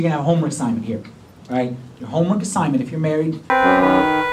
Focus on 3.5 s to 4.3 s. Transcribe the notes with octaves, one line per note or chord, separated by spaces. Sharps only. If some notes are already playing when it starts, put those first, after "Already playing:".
Already playing: C4 B4
F#2
D#3 B4